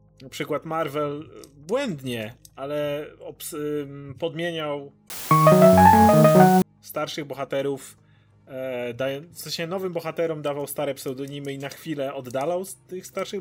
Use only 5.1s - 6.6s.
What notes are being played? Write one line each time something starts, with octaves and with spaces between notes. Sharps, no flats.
D#3 C#6
D#5
F#3
E5
F#2 G#5
A5
A3 G#5
D#3 D#5
D#5
F#3
F#5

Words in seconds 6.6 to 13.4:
starszych bohaterów, e, w sensie nowym bohaterom dawał stare pseudonimy i na chwilę oddalał z tych starszych